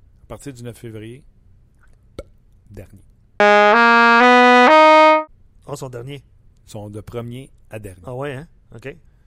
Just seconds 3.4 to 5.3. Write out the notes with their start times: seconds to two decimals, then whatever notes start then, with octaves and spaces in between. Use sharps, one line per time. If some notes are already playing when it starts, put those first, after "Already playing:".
Already playing: G#3
3.73 A#3
4.20 B3
4.68 D#4